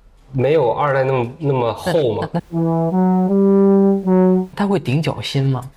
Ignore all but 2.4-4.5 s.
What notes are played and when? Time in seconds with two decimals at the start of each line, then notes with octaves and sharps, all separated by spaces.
2.53 E3
2.92 F#3
3.29 G3
4.05 F#3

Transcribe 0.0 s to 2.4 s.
没有二代那么那么厚嘛那。